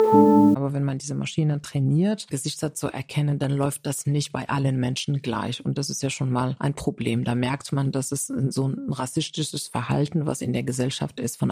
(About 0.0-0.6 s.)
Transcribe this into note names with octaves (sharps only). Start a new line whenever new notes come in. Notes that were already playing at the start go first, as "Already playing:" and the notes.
Already playing: A4
A2 G#3 D4